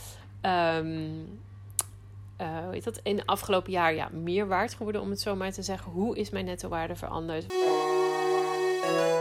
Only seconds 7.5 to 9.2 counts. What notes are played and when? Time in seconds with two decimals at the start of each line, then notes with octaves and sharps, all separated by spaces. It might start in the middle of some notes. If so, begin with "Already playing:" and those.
Already playing: F#4
7.62 E3
7.67 D#3
8.83 E3 C#5
8.98 B4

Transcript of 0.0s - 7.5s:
um, uh, dat, in het afgelopen jaar ja, meer waard geworden, om het zo maar te zeggen. Hoe is mijn netto waarde veranderd?